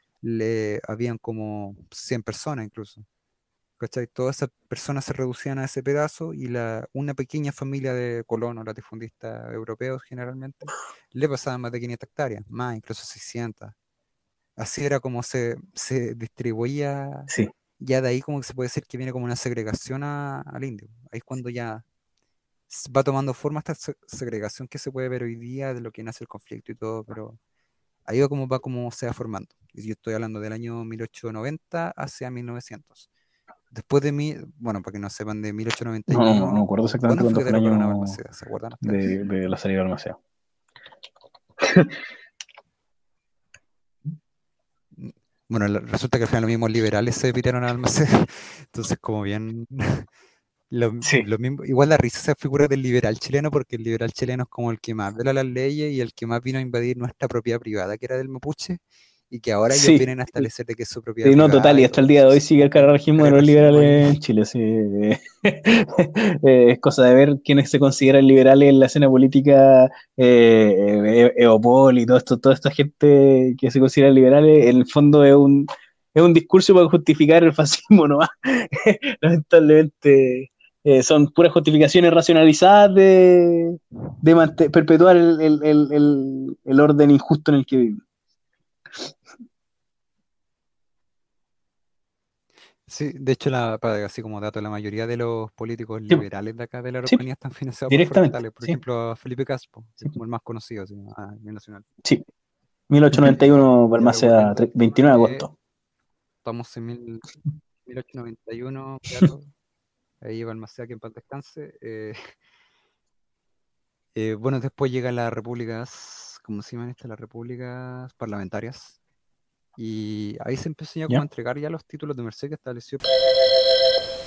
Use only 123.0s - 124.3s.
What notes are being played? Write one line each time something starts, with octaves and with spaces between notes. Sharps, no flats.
C5 E5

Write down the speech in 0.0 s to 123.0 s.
le habían como 100 personas incluso. ¿Cachai? Todas esas personas se reducían a ese pedazo y la, una pequeña familia de colonos latifundistas europeos generalmente le pasaban más de 500 hectáreas, más incluso 600. Así era como se, se distribuía. Ya de ahí como que se puede decir que viene como una segregación al indio. Ahí es cuando ya va tomando forma esta segregación que se puede ver hoy día de lo que nace el conflicto y todo, pero ahí va como va como se va formando. Yo estoy hablando del año 1890 hacia 1900. Después de mí, bueno, para que no sepan, de 1891. No, no, no acuerdo exactamente cuándo fue el año ¿Se acuerdan de, de, la salida de Balmaceda. Bueno, resulta que al final los mismos liberales se pidieron al Balmaceda. Entonces, como bien lo, mismo, igual la risa esa figura del liberal chileno, porque el liberal chileno es como el que más vela las leyes y el que más vino a invadir nuestra propiedad privada, que era del mapuche, y que ahora ellos vienen a establecer de que es su propiedad. Sí, no, total, y hasta el día de hoy sigue el carajismo de los liberales en Chile. Sí. es cosa de ver quiénes se consideran liberales en la escena política, eh, Eopol y todo esto, toda esta gente que se considera liberales, en el fondo es un, es un discurso para justificar el fascismo ¿no? Lamentablemente eh, son puras justificaciones racionalizadas de, perpetuar el, orden injusto en el que vivimos. Sí, de hecho, la, así como dato, la mayoría de los políticos liberales de acá de la Araucanía están financiados por Por ejemplo, Felipe Caspo, como el más conocido a nivel nacional. Sí, 1891, Balmaceda, 29 de agosto. Estamos en 1891, claro ahí va Almacea que en paz descanse. Eh, eh, bueno, después llegan las repúblicas, ¿cómo se llaman estas? Las repúblicas parlamentarias. Y ahí se empezó ya a entregar ya los títulos de merced que estableció el